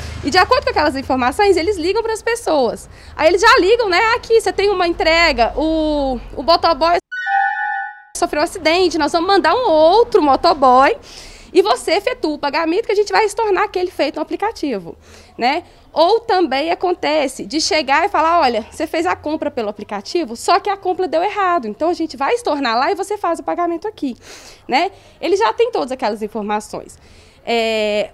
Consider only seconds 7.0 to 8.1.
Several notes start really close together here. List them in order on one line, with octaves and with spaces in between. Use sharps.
F#6 A#6 A6 G5 G#5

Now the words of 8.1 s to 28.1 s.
sofreu um acidente, nós vamos mandar um outro motoboy e você efetua o pagamento que a gente vai estornar aquele feito no aplicativo, né? Ou também acontece de chegar e falar, olha, você fez a compra pelo aplicativo, só que a compra deu errado, então a gente vai estornar lá e você faz o pagamento aqui, né? Ele já tem todas aquelas informações. É,